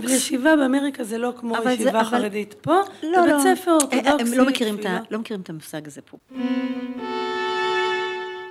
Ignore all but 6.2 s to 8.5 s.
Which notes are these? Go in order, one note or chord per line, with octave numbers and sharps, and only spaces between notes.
B3 C4
F#4 A4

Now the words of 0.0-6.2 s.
אבל ישיבה באמריקה זה לא כמו ישיבה זה, חרדית אבל... פה, לא, זה בית לא. ספר אורתודוקסי. הם לא מכירים, את, לא מכירים את המושג הזה פה.